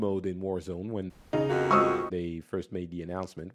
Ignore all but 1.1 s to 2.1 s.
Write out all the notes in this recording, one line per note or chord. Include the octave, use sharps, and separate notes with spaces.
C#3 D#4
F2 A#3 F#4
G#3 C4 F4 C#6 D#6 E6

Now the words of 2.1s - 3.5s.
they first made the announcement,